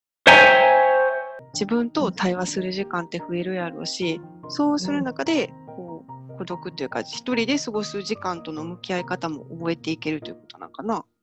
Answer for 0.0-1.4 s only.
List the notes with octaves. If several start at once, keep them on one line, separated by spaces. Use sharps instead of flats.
C5 C#5 E5 G5 G#5 A#5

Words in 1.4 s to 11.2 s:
自分と対話する時間って増えるやろうしそうする中で孤独というか一人で過ごす時間との向き合い方も覚えていけるということなんかな。